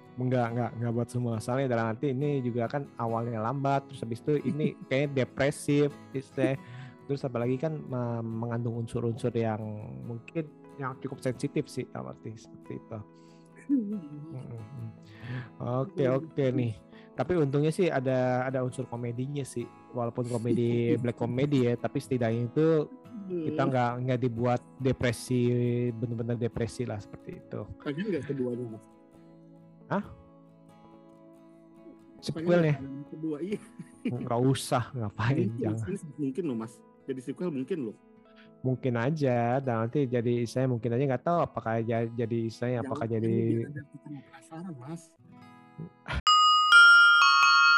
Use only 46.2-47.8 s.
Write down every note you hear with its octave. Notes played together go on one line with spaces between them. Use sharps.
D#6
F6
C#6
C#6